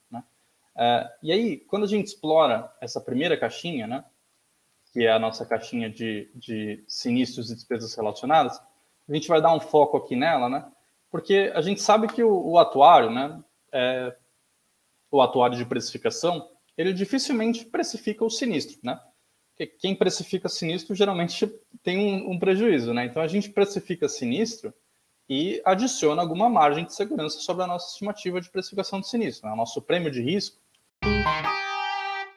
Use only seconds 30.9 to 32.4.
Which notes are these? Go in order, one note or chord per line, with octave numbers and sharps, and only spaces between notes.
C2 G#2 G#3 G4
D#3 G5 A#5 C6
G4 G#5 A#5 D#6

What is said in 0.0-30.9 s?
Né? É, e aí, quando a gente explora essa primeira caixinha, né? Que é a nossa caixinha de, de sinistros e despesas relacionadas, a gente vai dar um foco aqui nela, né? Porque a gente sabe que o, o atuário, né? É, o atuário de precificação, ele dificilmente precifica o sinistro, né? Porque quem precifica sinistro geralmente tem um, um prejuízo, né? Então a gente precifica sinistro e adiciona alguma margem de segurança sobre a nossa estimativa de precificação de sinistro. Né? O nosso prêmio de risco,